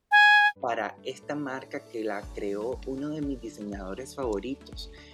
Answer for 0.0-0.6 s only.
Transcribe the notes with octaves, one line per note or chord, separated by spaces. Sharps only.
G#5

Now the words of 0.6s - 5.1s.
para esta marca que la creó uno de mis diseñadores favoritos,